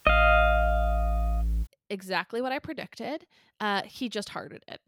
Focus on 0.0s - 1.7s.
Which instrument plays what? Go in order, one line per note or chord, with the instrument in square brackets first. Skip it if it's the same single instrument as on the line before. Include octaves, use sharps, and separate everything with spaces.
[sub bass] A1 [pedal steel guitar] D#5 F5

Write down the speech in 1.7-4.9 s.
exactly what I predicted. Uh, he just hearted it.